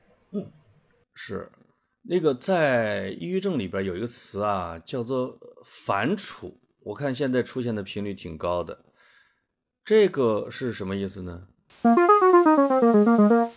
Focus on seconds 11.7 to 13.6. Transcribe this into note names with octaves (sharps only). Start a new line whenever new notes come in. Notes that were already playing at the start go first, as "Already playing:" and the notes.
A#3
F4
G#4
F#4
F4
D#4
C#4
C4
A#3
G#3
A#3
G#3
A#3